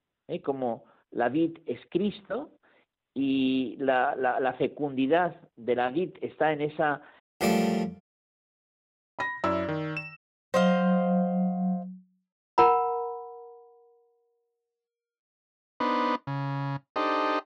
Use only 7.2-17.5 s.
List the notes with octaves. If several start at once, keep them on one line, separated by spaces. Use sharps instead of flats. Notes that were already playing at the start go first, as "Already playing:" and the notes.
F#2 F3 G3 A3 D5
B5 A#6
F#2 E4 D5 E6
D#3
E7
F#3 C5 D#5 F5
A#4 F#5 A#5 B5
B3 D4 D#4 B4 C5
C#3
D4 D#4 G4 A4 C5 D#5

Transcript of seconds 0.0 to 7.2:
¿Eh? Como la vid es Cristo y la, fecundidad de la vid está en esa,